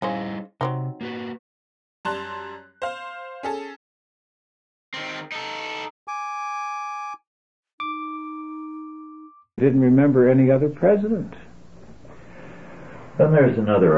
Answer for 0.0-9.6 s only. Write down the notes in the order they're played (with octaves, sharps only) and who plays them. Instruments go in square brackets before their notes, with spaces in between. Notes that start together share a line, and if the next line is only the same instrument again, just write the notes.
[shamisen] C#3 C#4 C5 [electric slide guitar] G3 D#4 E4
[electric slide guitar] C3 [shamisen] F#3 C4 D#4
[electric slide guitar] A#3 F#4 B4
[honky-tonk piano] F#2 G3 A5 A#5 C6 F#6
C5 F5
C#4 G#4 A4
[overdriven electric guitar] D#3 C4
D#4 A4
[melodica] G#5 D6
[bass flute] D#4 [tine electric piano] D6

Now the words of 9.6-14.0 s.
didn't remember any other president. Then there's another